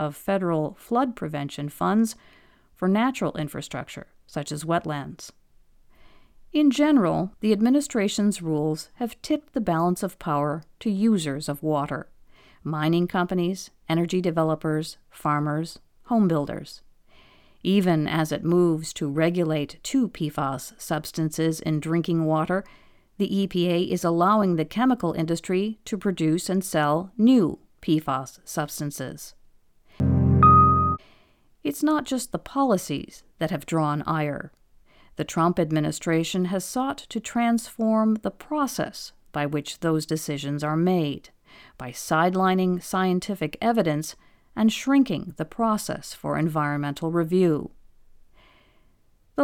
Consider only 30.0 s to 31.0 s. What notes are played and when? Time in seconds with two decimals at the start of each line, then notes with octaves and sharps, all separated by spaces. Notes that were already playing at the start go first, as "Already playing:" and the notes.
Already playing: F2 C3 D#3 G3
30.43 D#6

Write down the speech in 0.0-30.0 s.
of federal flood prevention funds for natural infrastructure, such as wetlands. In general, the administration's rules have tipped the balance of power to users of water mining companies, energy developers, farmers, home builders. Even as it moves to regulate two PFAS substances in drinking water, the EPA is allowing the chemical industry to produce and sell new PFAS substances.